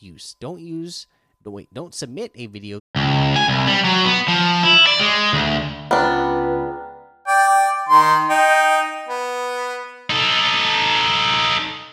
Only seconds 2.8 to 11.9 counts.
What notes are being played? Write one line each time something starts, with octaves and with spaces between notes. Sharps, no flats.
C#2
G#5
C2
G3
F#3
B3
F3
E4
D5
G#3
D2
C#2 B3 D4 B4 G5 A#5 F6
D5 G5
D#3 C6
D#4 G5
B3
D#4 A4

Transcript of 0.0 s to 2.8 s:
use. Don't use don't wait, don't submit a video